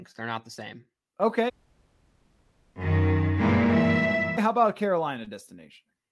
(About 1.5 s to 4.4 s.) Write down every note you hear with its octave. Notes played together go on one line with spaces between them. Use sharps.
F#2 D#3
G2 A#2 E3 G3 G#3 A#3
E5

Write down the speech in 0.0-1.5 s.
Because they're not the same. Okay.